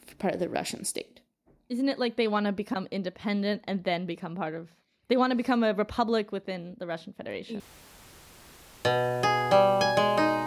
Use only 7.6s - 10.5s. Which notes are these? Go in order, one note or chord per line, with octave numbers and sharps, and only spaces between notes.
B2
G#4
G3
G#5
G#3
D#4